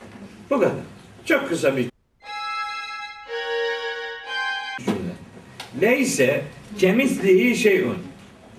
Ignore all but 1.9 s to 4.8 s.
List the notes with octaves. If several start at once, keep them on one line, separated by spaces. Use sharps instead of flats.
G#5 E6 C7
A#4 C#5 G5 F#6 G#6 A#6
G5 G#5 C6 G6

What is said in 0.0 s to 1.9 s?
Bu kadar. Çok kısa bir